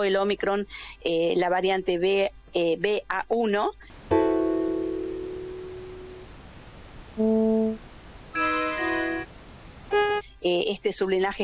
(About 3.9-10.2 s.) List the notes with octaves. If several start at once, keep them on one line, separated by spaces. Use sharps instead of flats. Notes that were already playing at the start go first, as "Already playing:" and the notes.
E4 F#4 A4 B4 C5
A3
D#4 B4 D#5 C6 E6 G#6 D7 E7
E4 F#4 A#6
G#4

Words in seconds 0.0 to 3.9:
el Omicron, la variante B, BA1,